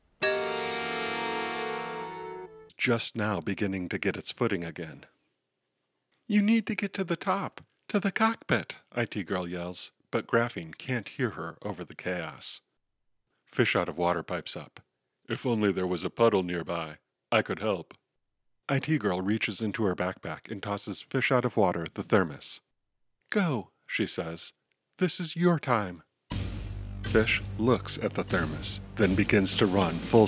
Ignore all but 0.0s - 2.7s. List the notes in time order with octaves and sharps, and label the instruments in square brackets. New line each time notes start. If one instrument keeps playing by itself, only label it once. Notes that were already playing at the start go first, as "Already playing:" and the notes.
[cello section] E3 A4 [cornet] A#3 [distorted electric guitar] F#4 A#4 [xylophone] G4 D#5 G#6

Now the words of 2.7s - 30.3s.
just now beginning to get its footing again. You need to get to the top, to the cockpit, IT Girl yells, but Graphene can't hear her over the chaos. Fish out of water pipes up. If only there was a puddle nearby. I could help. IT Girl reaches into her backpack and tosses Fish out of water the thermos. Go, she says. This is your time. Fish looks at the thermos, then begins to run full